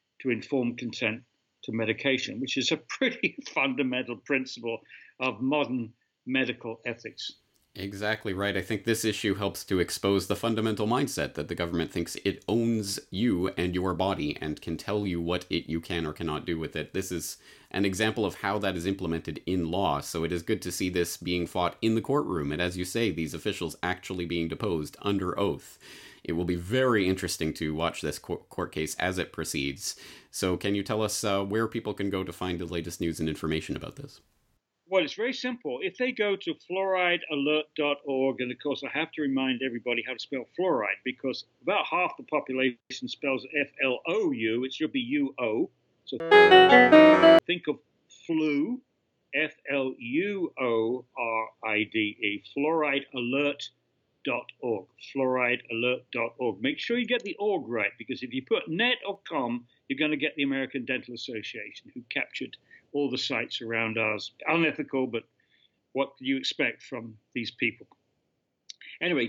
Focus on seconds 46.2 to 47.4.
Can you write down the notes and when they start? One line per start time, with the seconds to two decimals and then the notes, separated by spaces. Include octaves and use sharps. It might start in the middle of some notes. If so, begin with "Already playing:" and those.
Already playing: E3
46.32 F#2 G#4
46.51 C#3 F#4
46.68 C#4
46.71 F#2 B3
46.92 E3 D#4
47.11 F#2
47.22 E4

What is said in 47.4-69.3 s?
think of flu, F L U O R I D E, fluoridealert.org. Fluoridealert.org. Make sure you get the org right because if you put net or com, you're going to get the American Dental Association, who captured all the sites around ours. Unethical, but what do you expect from these people? Anyway,